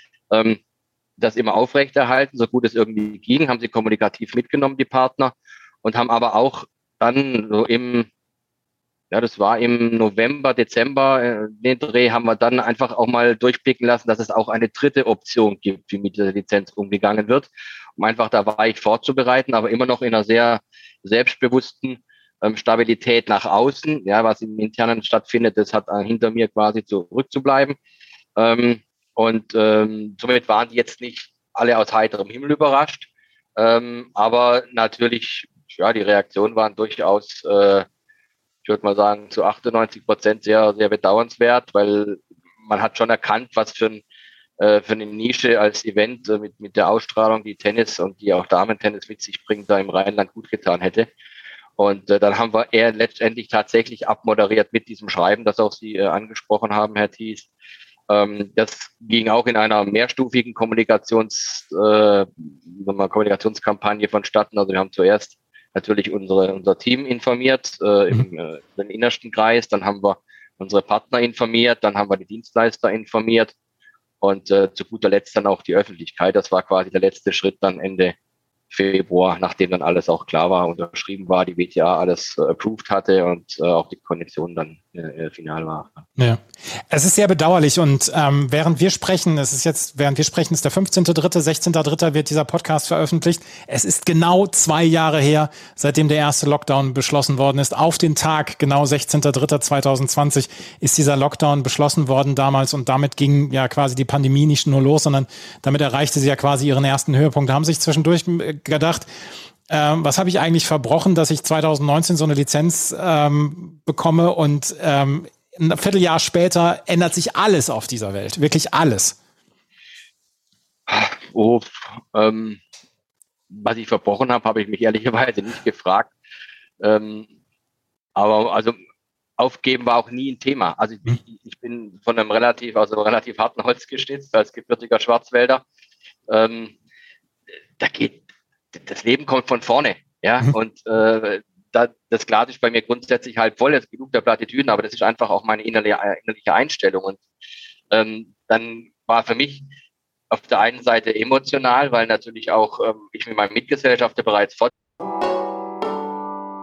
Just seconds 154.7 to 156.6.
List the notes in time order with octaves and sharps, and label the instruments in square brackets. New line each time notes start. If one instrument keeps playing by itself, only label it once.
[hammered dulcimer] E3 F#3 G3
[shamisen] F#4 C#5
[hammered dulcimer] G3 D4 [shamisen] A4 A#5